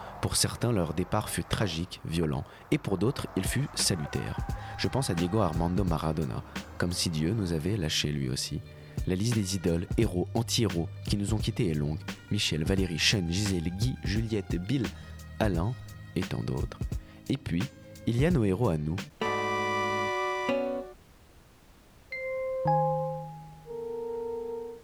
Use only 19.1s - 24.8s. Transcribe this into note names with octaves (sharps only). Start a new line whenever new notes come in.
G#2 A3 F#4 D5 B5 D6
B3 C#4
C5 C7
D#3 G#5
B3 A4 A#4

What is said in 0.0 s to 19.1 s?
Pour certains, leur départ fut tragique, violent, et pour d'autres, il fut salutaire. Je pense à Diego Armando Maradona, comme si Dieu nous avait lâchés lui aussi. La liste des idoles, héros, anti-héros, qui nous ont quittés est longue. Michel, Valérie, Sean, Gisèle, Guy, Juliette, Bill, Alain et tant d'autres. Et puis, il y a nos héros à nous,